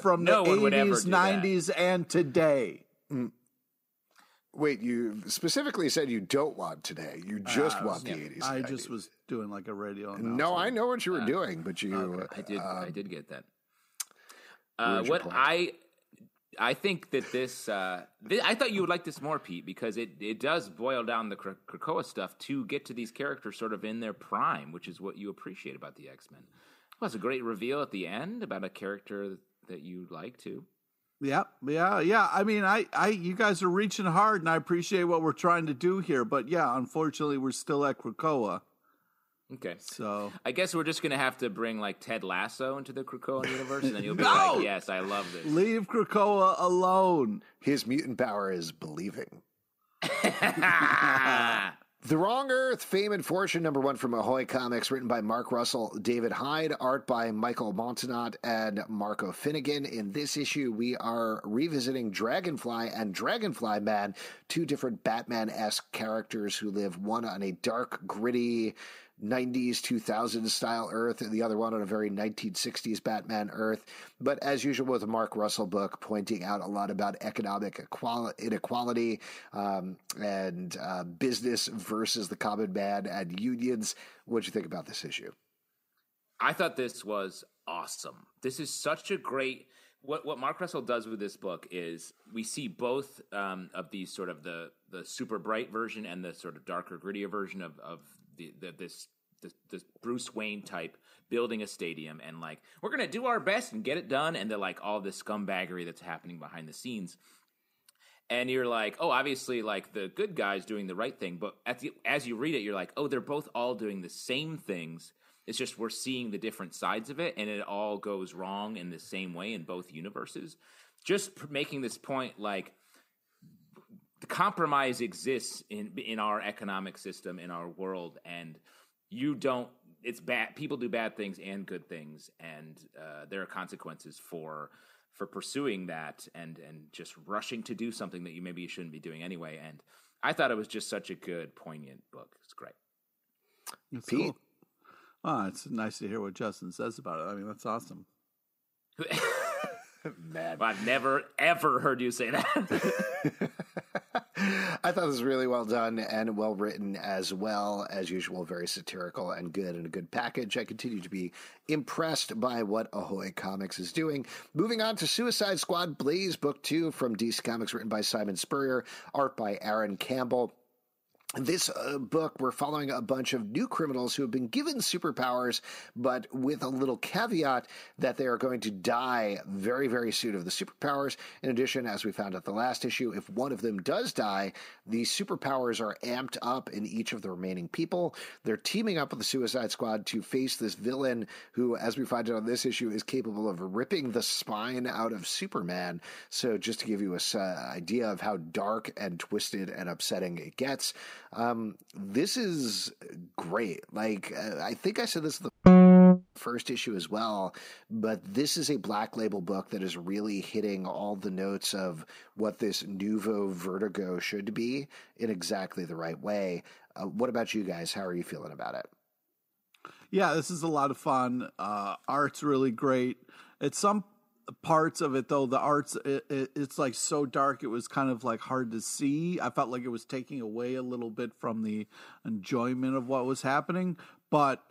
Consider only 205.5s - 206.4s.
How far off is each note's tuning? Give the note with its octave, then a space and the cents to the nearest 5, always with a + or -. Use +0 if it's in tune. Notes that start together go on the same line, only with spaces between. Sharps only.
F#3 -20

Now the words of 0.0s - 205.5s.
from No the one would ever 80s, do that. 90s, and today. Wait, you specifically said you don't want today. You just want the 80s. I and just was doing like a radio. No, I know what you were doing, but you. I did. um, I did get that. Uh, where's what? I I think that this, uh, thi- I thought you would like this more, Pete, because it, it does boil down the Krakoa stuff to get to these characters sort of in their prime, which is what you appreciate about the X Men. It was a great reveal at the end about a character that you like too. Yeah, yeah, yeah. I mean, I, I, you guys are reaching hard, and I appreciate what we're trying to do here. But yeah, unfortunately, we're still at Krakoa. Okay. So I guess we're just going to have to bring like Ted Lasso into the Krakoa universe, and then you'll be No! like, "Yes, I love this." leave Krakoa alone. His mutant power is believing. The Wrong Earth, Fame and Fortune, number one from Ahoy Comics, written by Mark Russell, David Hyde, art by Michael Montenat and Marco Finnegan. In this issue, we are revisiting Dragonfly and Dragonfly Man, two different Batman esque characters who live one on a dark, gritty, 90s, 2000s style Earth, and the other one on a very 1960s Batman Earth. But as usual with a Mark Russell book, pointing out a lot about economic inequality um, and uh, business versus the common man and unions. What do you think about this issue? I thought this was awesome. This is such a great what what Mark Russell does with this book is we see both um, of these sort of the the super bright version and the sort of darker, grittier version of of the, the this. Bruce Wayne type building a stadium and like we're gonna do our best and get it done and they're like all this scumbaggery that's happening behind the scenes and you're like, oh, obviously, like the good guy's doing the right thing. But the, as you read it, you're like, oh, they're both all doing the same things. It's just we're seeing the different sides of it, and it all goes wrong in the same way in both universes. Just making this point, like the compromise exists in in our economic system, in our world, and you don't. It's bad. People do bad things and good things, and uh, there are consequences for for pursuing that and and just rushing to do something that you maybe you shouldn't be doing anyway. And I thought it was just such a good, poignant book. It's great. It's Pete. Cool. Oh, it's nice to hear what Justin says about it. I mean, that's awesome. Mad. I've never ever heard you say that. I thought it was really well done and well written as well as usual. Very satirical and good and a good package. I continue to be impressed by what Ahoy Comics is doing. Moving on to Suicide Squad Blaze Book Two from DC Comics, written by Simon Spurrier, art by Aaron Campbell this uh, book, we're following a bunch of new criminals who have been given superpowers, but with a little caveat that they are going to die very, very soon of the superpowers. In addition, as we found at the last issue, if one of them does die, the superpowers are amped up in each of the remaining people. They're teaming up with the Suicide Squad to face this villain who, as we find out on this issue, is capable of ripping the spine out of Superman. So, just to give you an uh, idea of how dark and twisted and upsetting it gets. Um, this is great. Like, uh, I think I said this in the